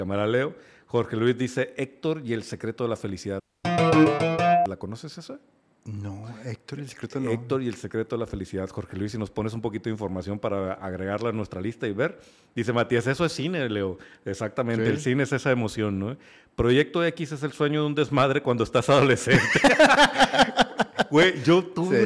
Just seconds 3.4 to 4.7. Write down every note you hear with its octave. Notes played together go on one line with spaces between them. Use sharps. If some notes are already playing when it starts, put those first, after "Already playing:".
F3
E3
D#3
D3
E3
F3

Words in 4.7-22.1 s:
¿La conoces esa? No, Héctor, el secreto no. Héctor y el secreto de la felicidad, Jorge Luis, si nos pones un poquito de información para agregarla a nuestra lista y ver. Dice Matías, eso es cine, Leo. Exactamente, Sí. el cine es esa emoción, ¿no? Proyecto X es el sueño de un desmadre cuando estás adolescente. Güey, yo tuve Sí.